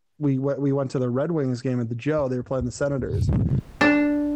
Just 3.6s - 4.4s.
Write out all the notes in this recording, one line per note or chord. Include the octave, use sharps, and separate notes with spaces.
D4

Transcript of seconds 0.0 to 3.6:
we went we went to the Red Wings game at the Joe. They were playing the Senators,